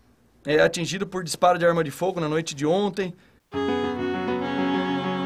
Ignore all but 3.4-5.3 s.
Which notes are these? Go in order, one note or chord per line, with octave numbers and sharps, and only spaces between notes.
F#2 G#4
B3
B3
F#2 F#4
F#3
B3
C#3 C#4
F#3
F#3
C#3
F#3